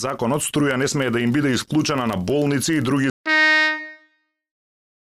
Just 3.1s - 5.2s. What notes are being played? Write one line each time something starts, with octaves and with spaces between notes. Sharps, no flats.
D#4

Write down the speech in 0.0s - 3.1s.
законот, струја не смее да им биде исклучена на болници и други